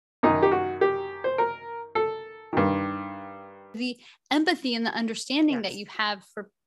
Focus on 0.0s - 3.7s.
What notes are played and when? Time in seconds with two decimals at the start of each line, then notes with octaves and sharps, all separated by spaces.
0.23 F#2 D#3 D#4
0.42 G4
0.52 F#4
0.81 G4
1.24 C5
1.38 A#4
1.95 A4
2.53 G2 D#3